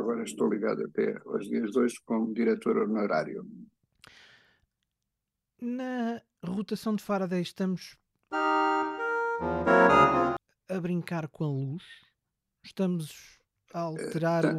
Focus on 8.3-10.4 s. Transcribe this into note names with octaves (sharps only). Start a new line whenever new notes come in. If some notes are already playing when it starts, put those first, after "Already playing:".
D#4 G4 F6
A#4
E2 F3
F#3 A#3 C4 E4 A#4 C#5
D2 C#3 D4 G#4 D#6 F6
C4 F4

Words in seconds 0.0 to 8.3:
agora estou ligado até aos dias de hoje como diretor honorário. Na rotação de Faraday estamos